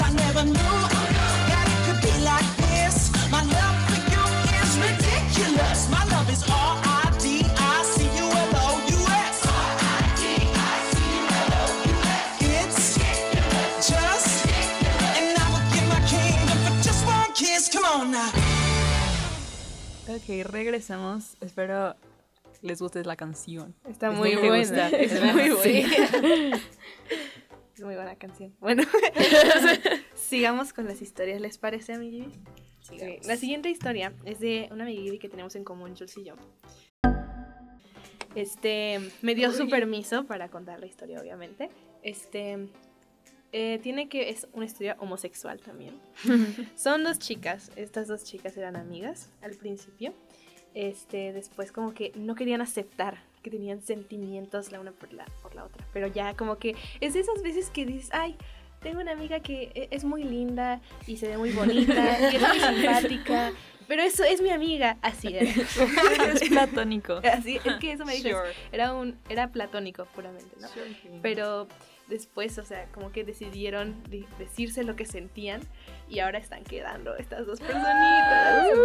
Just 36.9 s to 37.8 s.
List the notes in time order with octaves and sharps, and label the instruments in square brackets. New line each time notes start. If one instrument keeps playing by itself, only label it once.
[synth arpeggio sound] G1 B3 G6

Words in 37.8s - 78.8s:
Este, me dio su permiso para contar la historia, obviamente. Este, eh, tiene que, es una historia homosexual también. Son dos chicas, estas dos chicas eran amigas al principio. Este, después como que no querían aceptar que tenían sentimientos la una por la, por la otra. Pero ya como que es de esas veces que dices, ay, tengo una amiga que e- es muy linda y se ve muy bonita y es muy simpática. Pero eso es mi amiga. Así era. es platónico. Así, es que eso me dijo. Sure. Era un, era platónico puramente, ¿no? Sure. Pero después, o sea, como que decidieron de- decirse lo que sentían y ahora están quedando estas dos personitas.